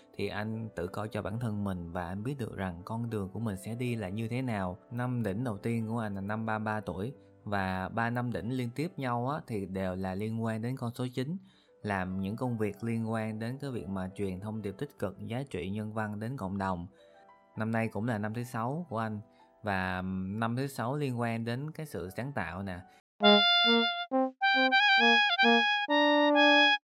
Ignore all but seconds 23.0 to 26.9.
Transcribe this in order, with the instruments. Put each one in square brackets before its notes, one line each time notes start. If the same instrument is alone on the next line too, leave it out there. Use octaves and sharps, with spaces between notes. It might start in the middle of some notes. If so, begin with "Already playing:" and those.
[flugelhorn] G#3 [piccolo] F5
[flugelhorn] A#3
C4
[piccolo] G5
[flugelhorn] C4
[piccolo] G5
G#5
G5
[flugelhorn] A#3 [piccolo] G#5
[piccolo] F5
G5
[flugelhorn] A#3 [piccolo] G#5
[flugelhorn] D4 [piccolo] A#5
[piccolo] G#5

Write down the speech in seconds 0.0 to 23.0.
thì anh tự coi cho bản thân mình và anh biết được rằng con đường của mình sẽ đi là như thế nào. Năm đỉnh đầu tiên của anh là năm 33 tuổi và ba năm đỉnh liên tiếp nhau á, thì đều là liên quan đến con số 9 làm những công việc liên quan đến cái việc mà truyền thông điệp tích cực, giá trị nhân văn đến cộng đồng. Năm nay cũng là năm thứ sáu của anh và năm thứ sáu liên quan đến cái sự sáng tạo nè.